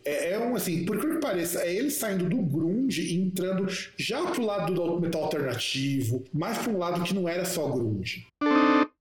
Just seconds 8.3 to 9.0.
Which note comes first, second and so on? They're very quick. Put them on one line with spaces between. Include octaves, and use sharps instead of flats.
D4 A4 C4 D#4